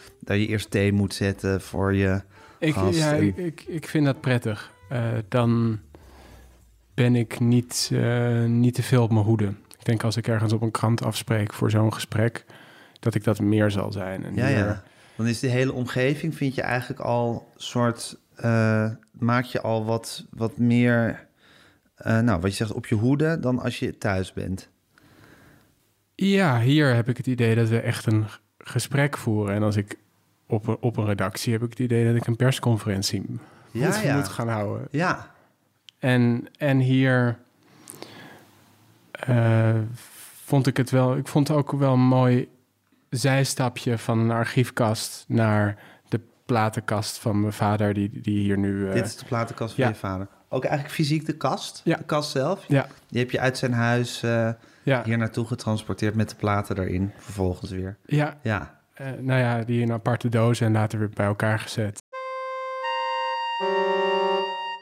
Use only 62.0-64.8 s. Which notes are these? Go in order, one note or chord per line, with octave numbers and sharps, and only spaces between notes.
C5
A#5
F#3 G3 G4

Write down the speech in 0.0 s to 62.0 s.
dat je eerst thee moet zetten voor je. Ik, gast ja, en... ik, ik, ik vind dat prettig. Uh, dan ben ik niet, uh, niet te veel op mijn hoede. Ik denk als ik ergens op een krant afspreek voor zo'n gesprek, dat ik dat meer zal zijn. En ja, meer... ja. Dan is de hele omgeving, vind je eigenlijk al soort. Uh, maak je al wat, wat meer. Uh, nou, wat je zegt, op je hoede dan als je thuis bent. Ja, hier heb ik het idee dat we echt een gesprek voeren. En als ik op een, op een redactie heb ik het idee dat ik een persconferentie ja, moet, ja. moet gaan houden. Ja. En, en hier uh, vond ik het wel, ik vond het ook wel een mooi zijstapje van een archiefkast naar platenkast van mijn vader, die, die hier nu... Uh, Dit is de platenkast van ja. je vader. Ook eigenlijk fysiek de kast? Ja. De kast zelf? Ja. Die heb je uit zijn huis uh, ja. hier naartoe getransporteerd met de platen erin, vervolgens weer. Ja. Ja. Uh, nou ja, die in aparte dozen en later weer bij elkaar gezet.